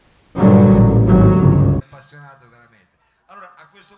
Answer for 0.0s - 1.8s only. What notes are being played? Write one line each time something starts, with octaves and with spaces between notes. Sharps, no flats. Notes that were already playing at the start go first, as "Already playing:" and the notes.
G2 A#2 D3 F#3 G3
A1
G#1 F#3
G1 C#2